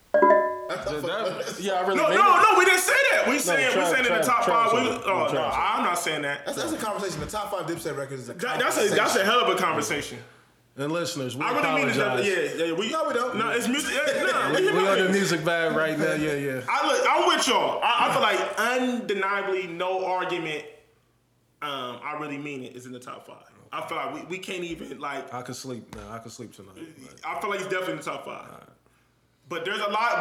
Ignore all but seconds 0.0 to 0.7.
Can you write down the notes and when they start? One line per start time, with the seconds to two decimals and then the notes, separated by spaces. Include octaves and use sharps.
0.14 D5
0.22 F#4
0.30 D#5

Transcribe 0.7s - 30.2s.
I the, thought- that, yeah I really No, mean no, it. no. We didn't say that. We saying we Trav- saying in the top Trav five. We, oh Trav no, said it. I'm not saying that. That's, that's a conversation. The top five Dipset records is a That- that's a that's a hell of a conversation. And listeners, we I really mean it. apologize. Yeah, yeah. We No, we don't. No, it's music. Yeah, no, We, we, we on the music bag right now. Yeah, yeah. I look, I'm with y'all. I, I feel like undeniably, no argument. Um, I really mean it is in the top five. I feel like we, we can't even like. I can sleep now. I can sleep tonight. man. I feel like he's definitely in the top five. But there's a lot.